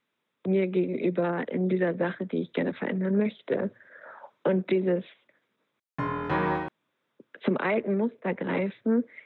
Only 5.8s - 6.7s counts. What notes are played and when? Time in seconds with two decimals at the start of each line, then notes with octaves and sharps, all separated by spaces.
5.98 E1 C6
6.30 D#2 D#3 F#3 A#3 B5